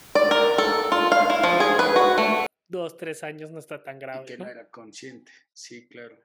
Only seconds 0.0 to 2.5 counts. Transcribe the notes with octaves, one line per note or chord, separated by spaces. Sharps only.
D5
A#4
A4
F4
F5
E4
F3
G#4
B4
F#4
A3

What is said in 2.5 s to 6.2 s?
dos, tres años no está tan grave. Y que no, era consciente, sí, claro.